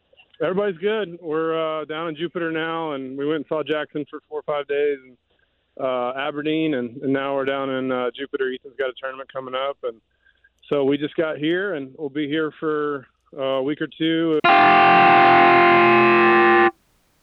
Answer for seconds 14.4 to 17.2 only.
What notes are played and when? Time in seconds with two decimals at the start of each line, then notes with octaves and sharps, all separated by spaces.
14.45 F4 G4